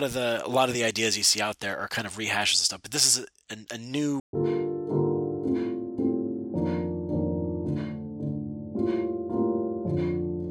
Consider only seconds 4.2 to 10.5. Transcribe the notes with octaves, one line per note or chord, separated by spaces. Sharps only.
D3 G3 A#3 F4 A4
D3 G3 A#3 F4 A4
A2 G3 C4 F4 A4
A2 G3 C4 F4 A4
F2 D#3 A#3 D4
F2 D#3 A#3 D4
D3 A3 D4
D3 A3 D4
A2 G3 A#3 F4
A2 G3 A#3 F4
F2 D3 F3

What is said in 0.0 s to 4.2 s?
of the a lot of the ideas you see out there are kind of rehashes of stuff, but this is a, a, new